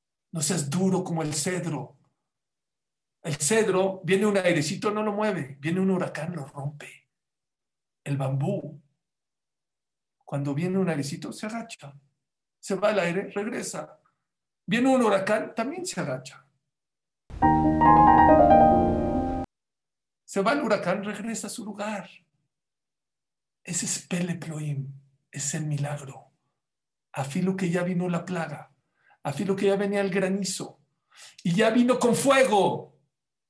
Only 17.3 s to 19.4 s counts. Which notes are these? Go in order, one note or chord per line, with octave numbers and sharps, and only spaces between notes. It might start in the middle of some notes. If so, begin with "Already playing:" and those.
D#2 G5 A#5
D#4
A#5
D#3 G#5 C6
G#5 C6
D#2 G5 A#5
G#5
G5 A#5
D4 D#5 G5
D5 F5
A#3 D#5 G5
D#5 G5
F2
F2
C4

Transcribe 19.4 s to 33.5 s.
Se va el huracán, regresa a su lugar. Ese es Peleploim, es el milagro. Afilo que ya vino la plaga, afilo que ya venía el granizo y ya vino con fuego.